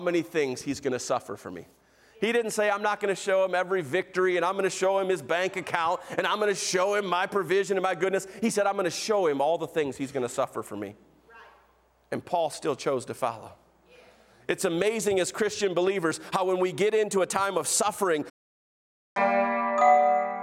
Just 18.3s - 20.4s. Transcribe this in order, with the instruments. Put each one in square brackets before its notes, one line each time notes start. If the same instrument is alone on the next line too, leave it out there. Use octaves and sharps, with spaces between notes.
[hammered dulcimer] G3 A#3
[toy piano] F#5 D#6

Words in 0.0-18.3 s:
many things he's going to suffer for me. He didn't say, I'm not going to show him every victory and I'm going to show him his bank account and I'm going to show him my provision and my goodness. He said, I'm going to show him all the things he's going to suffer for me. And Paul still chose to follow. It's amazing as Christian believers how when we get into a time of suffering